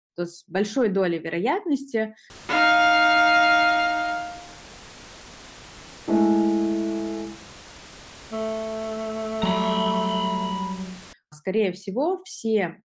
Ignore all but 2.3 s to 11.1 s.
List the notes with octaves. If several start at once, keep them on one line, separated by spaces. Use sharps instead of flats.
D#4 F5
G#3 A3 E4
A3
F#3 G3 A#5 B5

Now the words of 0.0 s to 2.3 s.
То с большой долей вероятности,